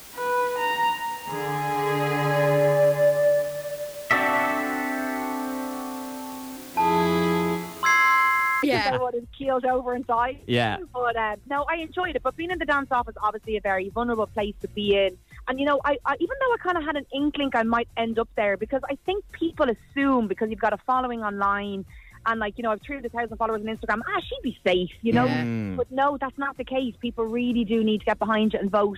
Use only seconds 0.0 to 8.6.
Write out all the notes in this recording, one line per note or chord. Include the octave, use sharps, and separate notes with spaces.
B4
A#5
D3 G#4
D5
C4 D4 F#4 A4 E5
F2 E4 G#4 A5
C6 E6 G#6 C7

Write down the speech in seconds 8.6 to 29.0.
Yeah. think I would have keeled over and died. Yeah. But uh, no, I enjoyed it. But being in the dance off is obviously a very vulnerable place to be in. And you know, I, I even though I kind of had an inkling I might end up there because I think people assume because you've got a following online and like you know I've 300,000 followers on Instagram, ah, she'd be safe, you know. Yeah. Mm. But no, that's not the case. People really do need to get behind you and vote.